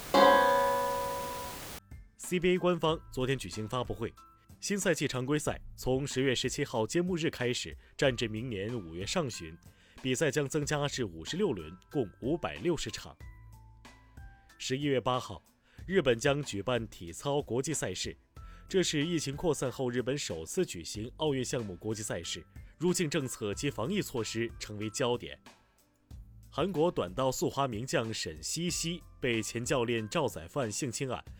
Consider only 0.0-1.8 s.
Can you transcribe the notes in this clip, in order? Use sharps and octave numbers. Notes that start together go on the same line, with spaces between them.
B3 C#4 C5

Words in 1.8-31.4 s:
CBA 官方昨天举行发布会，新赛季常规赛从十月十七号揭幕日开始，战至明年五月上旬，比赛将增加至五十六轮，共五百六十场。十一月八号，日本将举办体操国际赛事，这是疫情扩散后日本首次举行奥运项目国际赛事，入境政策及防疫措施成为焦点。韩国短道速滑名将沈西西被前教练赵宰范性侵案，